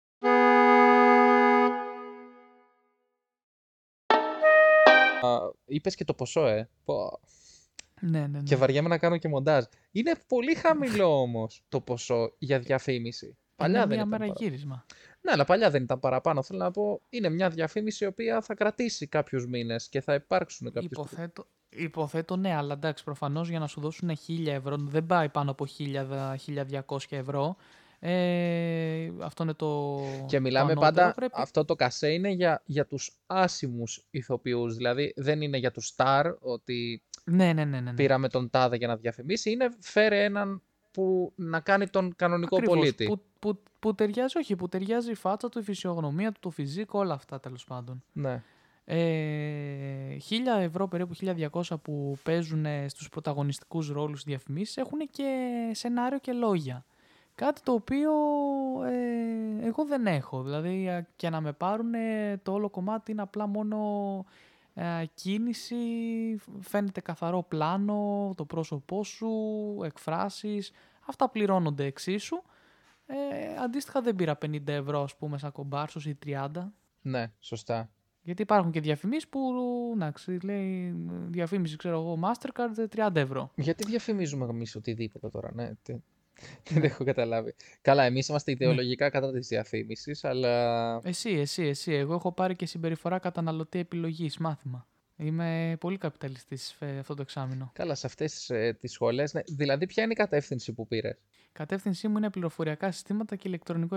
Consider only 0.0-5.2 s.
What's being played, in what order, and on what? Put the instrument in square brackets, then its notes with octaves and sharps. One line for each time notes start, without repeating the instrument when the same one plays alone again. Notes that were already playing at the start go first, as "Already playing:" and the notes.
[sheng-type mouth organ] B3 G#4
[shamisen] D#4 A4
[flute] D#5
[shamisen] C4 D#4 [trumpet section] G5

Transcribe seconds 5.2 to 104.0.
Είπες και το ποσό, ε. Πω. Ναι, ναι, ναι. Και βαριέμαι να κάνω και μοντάζ. Είναι πολύ χαμηλό όμως το ποσό για διαφήμιση. Παλιά είναι δεν μία ήταν. μέρα παρα- γύρισμα. Ναι, αλλά παλιά δεν ήταν παραπάνω. Θέλω να πω, είναι μια διαφήμιση η οποία θα κρατήσει κάποιους μήνες και θα υπάρξουν κάποιου. Υποθέτω, υποθέτω ναι, αλλά εντάξει, προφανώς για να σου δώσουν 1000 ευρώ, δεν πάει πάνω από 1000, 1200 ευρώ. Ε, αυτό είναι το. Και το μιλάμε ανώτερο. πάντα, Πρέπει... αυτό το κασέ είναι για, για τους άσημους ηθοποιούς, δηλαδή δεν είναι για τους star ότι Ναι, ναι, ναι. ναι, ναι. πήραμε τον τάδε για να διαφημίσει, είναι φέρε έναν που να κάνει τον κανονικό Ακριβώς, πολίτη. Που, που, που ταιριάζει, όχι, που ταιριάζει η φάτσα του, η φυσιογνωμία του, το φυσικό, όλα αυτά τέλος πάντων. Ναι. Ε, 1000 ευρώ, περίπου 1200 που παίζουν ε, στους πρωταγωνιστικούς ρόλους διαφημίσεις έχουν και σενάριο και λόγια. Κάτι το οποίο ε, εγώ δεν έχω. Δηλαδή α, και να με πάρουν το όλο κομμάτι είναι απλά μόνο ε, κίνηση, φαίνεται καθαρό πλάνο, το πρόσωπό σου, εκφράσεις. Αυτά πληρώνονται εξίσου. Ε, αντίστοιχα δεν πήρα 50 ευρώ ας πούμε σαν κομπάρσος ή 30. ναι, σωστά. Γιατί υπάρχουν και διαφημίσεις που, εντάξει, λέει διαφήμιση, ξέρω εγώ, Mastercard 30 ευρώ. Γιατί διαφημίζουμε εμείς οτιδήποτε τώρα, ναι. τι- Δεν έχω καταλάβει. Καλά, εμείς είμαστε ιδεολογικά κατά της διαφήμισης, αλλά Εσύ, εσύ, εσύ. Εγώ έχω πάρει και συμπεριφορά καταναλωτή επιλογής, μάθημα. Είμαι πολύ καπιταλιστής ε, αυτό το εξάμεινο. καλά σε αυτές ε, τις σχολές. Ναι. Δηλαδή, ποια είναι η κατεύθυνση που πήρες; Η κατεύθυνσή μου είναι πληροφοριακά συστήματα και ηλεκτρονικό